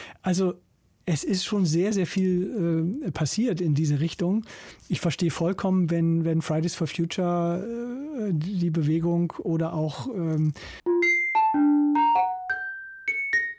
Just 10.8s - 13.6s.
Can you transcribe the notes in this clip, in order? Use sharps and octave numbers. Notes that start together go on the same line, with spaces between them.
F4
C7
A5
D4
A#5
F#5
G6
C#7
A#6